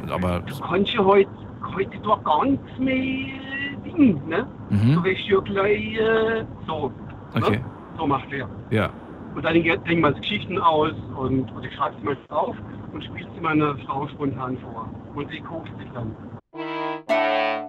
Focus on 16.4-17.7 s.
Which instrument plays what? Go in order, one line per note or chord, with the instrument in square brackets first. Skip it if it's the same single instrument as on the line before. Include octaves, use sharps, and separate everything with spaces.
[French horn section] D#3 E4
[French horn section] A2 [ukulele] D4 E5 F#5